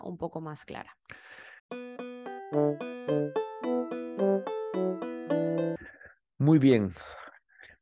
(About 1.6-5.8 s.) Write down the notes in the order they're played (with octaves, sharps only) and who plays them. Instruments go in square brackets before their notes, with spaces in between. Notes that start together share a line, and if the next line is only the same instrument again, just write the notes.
[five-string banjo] B3
B3
G4
[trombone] D3 [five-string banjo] E4
[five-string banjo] B3
[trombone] D3 [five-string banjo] C5
[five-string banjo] A4
[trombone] B3 [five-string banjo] E4
[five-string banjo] B3
[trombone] G3 [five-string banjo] C5
[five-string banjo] A4
[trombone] F#3 [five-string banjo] E4
[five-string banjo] B3
[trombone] E3 [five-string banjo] D4
[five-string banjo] C5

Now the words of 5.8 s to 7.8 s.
Muy bien.